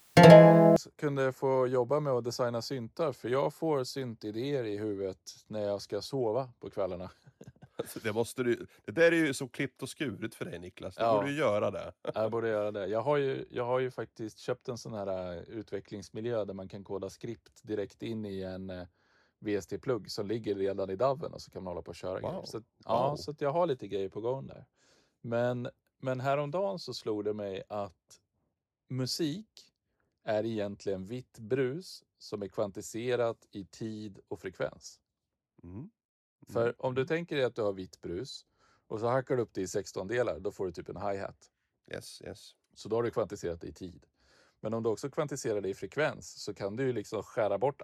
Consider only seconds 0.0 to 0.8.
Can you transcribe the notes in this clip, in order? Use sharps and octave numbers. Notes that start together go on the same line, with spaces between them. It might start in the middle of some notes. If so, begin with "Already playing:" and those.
F3
E3
G#3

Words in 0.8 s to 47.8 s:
kunde få jobba med att designa syntar, för jag får syntidéer i huvudet när jag ska sova på kvällarna. Det, måste du, det där är ju så klippt och skuret för dig Niklas. Du Ja. borde ju göra det. Jag borde göra det. Jag har ju, jag har ju faktiskt köpt en sån här eh, utvecklingsmiljö där man kan koda skript direkt in i en eh, VST-plugg som ligger redan i daven och så kan man hålla på och köra Wow. grejer. Så, ja, Wow. så jag har lite grejer på gång där. Men, men häromdagen så slog det mig att musik är egentligen vitt brus som är kvantiserat i tid och frekvens. Mm. För om du tänker dig att du har vitt brus och så hackar du upp det i 16 delar, då får du typ en hi-hat. Yes, yes. Så då har du kvantiserat det i tid. Men om du också kvantiserar det i frekvens så kan du ju liksom skära bort